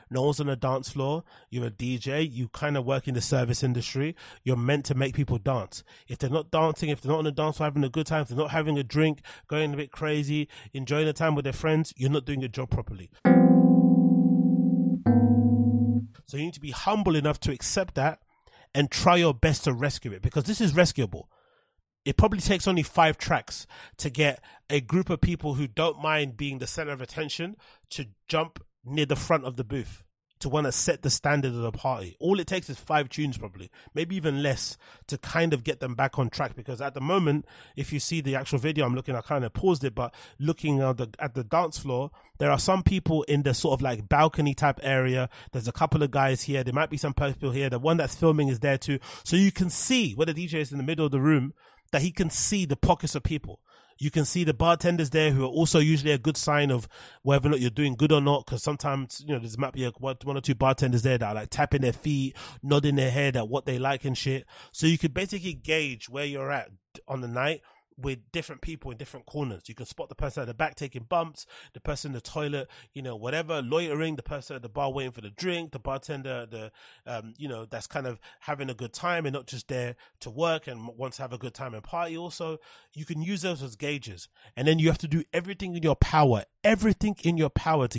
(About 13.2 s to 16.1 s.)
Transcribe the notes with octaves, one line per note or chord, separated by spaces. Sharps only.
F3 G3 B3 C4
G#2 A#3 B3